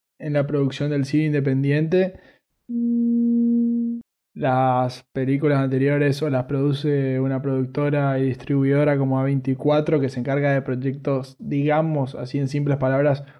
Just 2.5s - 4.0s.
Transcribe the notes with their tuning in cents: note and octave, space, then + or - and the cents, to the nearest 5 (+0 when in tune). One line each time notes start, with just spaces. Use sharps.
A#3 +15